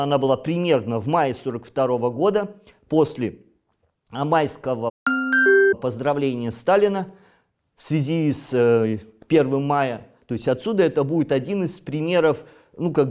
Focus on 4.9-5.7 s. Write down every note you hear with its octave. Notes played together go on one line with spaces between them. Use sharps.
C4 F6
G6
G4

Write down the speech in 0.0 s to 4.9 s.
она была примерно в мае 42 года, после майского